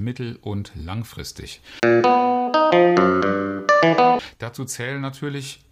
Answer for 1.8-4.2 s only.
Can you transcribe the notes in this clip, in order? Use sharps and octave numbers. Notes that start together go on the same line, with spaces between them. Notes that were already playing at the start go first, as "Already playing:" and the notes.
A#2
B3
D#4
F3
F#2
G2
D5
E3
B3